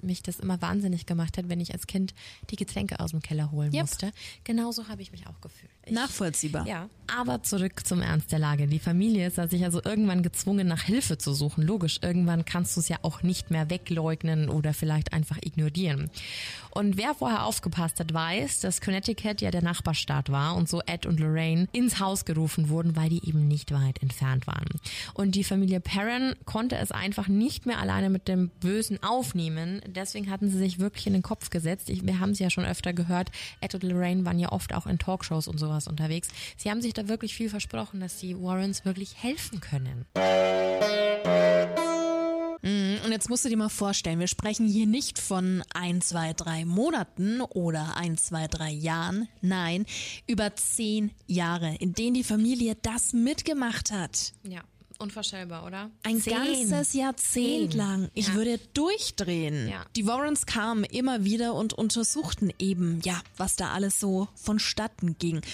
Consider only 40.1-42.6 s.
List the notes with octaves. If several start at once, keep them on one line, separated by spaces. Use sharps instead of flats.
F#2
G#3
F2
E4